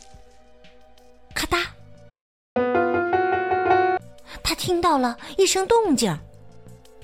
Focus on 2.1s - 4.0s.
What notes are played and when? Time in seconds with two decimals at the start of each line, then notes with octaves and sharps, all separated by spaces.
2.56 B3
2.75 F4
2.94 F4
3.13 F#4
3.32 F#4
3.51 F#4
3.65 F4
3.70 F#4